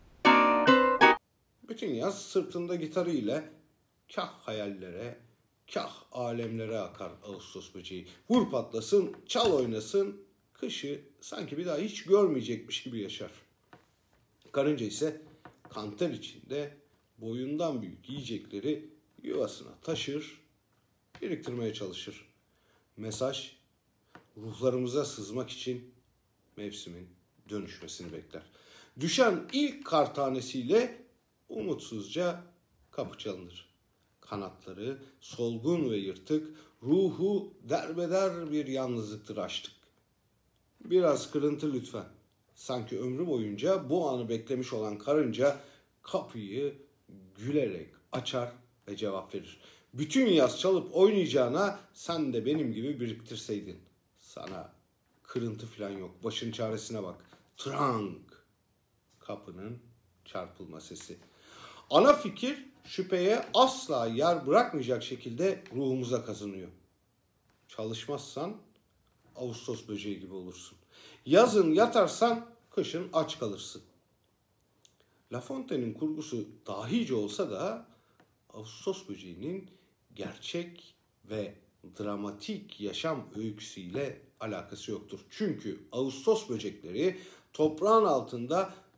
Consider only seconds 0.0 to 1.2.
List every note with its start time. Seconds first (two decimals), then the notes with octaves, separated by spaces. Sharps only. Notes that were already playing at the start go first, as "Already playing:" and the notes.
0.25 A#3 C4 D4 D#4 F#4 D5
0.67 C4 B4 C5
1.01 B3 D#4 F#4 G4 A#4 G#5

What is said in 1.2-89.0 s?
Bütün yaz sırtında gitarı ile kah hayallere, kah alemlere akar Ağustos böceği. Vur patlasın, çal oynasın, kışı sanki bir daha hiç görmeyecekmiş gibi yaşar. Karınca ise kanter içinde boyundan büyük yiyecekleri yuvasına taşır, biriktirmeye çalışır. Mesaj ruhlarımıza sızmak için mevsimin dönüşmesini bekler. Düşen ilk kar tanesiyle umutsuzca kapı çalınır. Kanatları solgun ve yırtık, ruhu derbeder bir yalnızlıktır açtık. Biraz kırıntı lütfen. Sanki ömrü boyunca bu anı beklemiş olan karınca kapıyı gülerek açar ve cevap verir. Bütün yaz çalıp oynayacağına sen de benim gibi biriktirseydin. Sana kırıntı falan yok. Başın çaresine bak. Trank. Kapının çarpılma sesi. Ana fikir şüpheye asla yer bırakmayacak şekilde ruhumuza kazınıyor. Çalışmazsan Ağustos böceği gibi olursun. Yazın yatarsan kışın aç kalırsın. La Fontaine'in kurgusu dahice olsa da Ağustos böceğinin gerçek ve dramatik yaşam öyküsüyle alakası yoktur. Çünkü Ağustos böcekleri toprağın altında